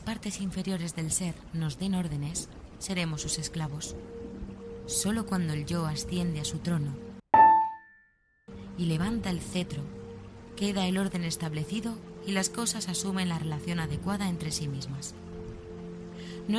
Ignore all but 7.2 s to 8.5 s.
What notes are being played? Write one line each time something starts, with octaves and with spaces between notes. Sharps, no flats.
A5